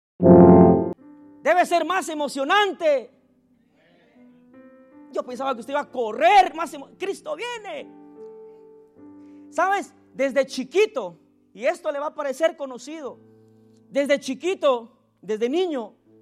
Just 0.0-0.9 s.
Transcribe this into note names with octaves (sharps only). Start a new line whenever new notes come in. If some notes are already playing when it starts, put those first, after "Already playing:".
F#2 A2 C3 F3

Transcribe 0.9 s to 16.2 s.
Debe ser más emocionante. Yo pensaba que usted iba a correr más. Cristo viene. ¿Sabes? Desde chiquito, y esto le va a parecer conocido, desde chiquito, desde niño,